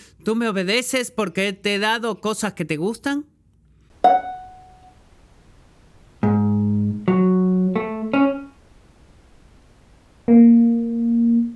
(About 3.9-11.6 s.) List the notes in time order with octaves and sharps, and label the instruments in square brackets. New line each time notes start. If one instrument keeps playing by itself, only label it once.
[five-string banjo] F#5
[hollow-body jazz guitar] G#2
F#3
A3
C#4
[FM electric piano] A#3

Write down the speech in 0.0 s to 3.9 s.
¿tú me obedeces porque te he dado cosas que te gustan?